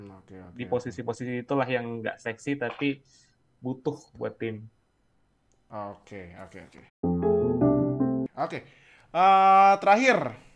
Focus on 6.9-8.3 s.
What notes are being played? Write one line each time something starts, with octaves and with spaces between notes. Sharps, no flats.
F2
A3 G#4
B2
C2 D4
C2
A3 C4